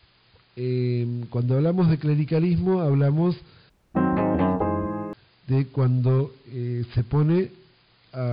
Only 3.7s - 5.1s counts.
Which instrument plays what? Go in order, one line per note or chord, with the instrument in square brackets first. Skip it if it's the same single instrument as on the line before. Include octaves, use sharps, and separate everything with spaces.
[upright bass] F#2 [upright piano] D#3 F#3 C4
[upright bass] F#2
G#2
E2
F#2
[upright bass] F#2 [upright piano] E3 G#3 D#4 G#4 C5
[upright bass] G#2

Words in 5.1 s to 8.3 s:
de cuando eh, se pone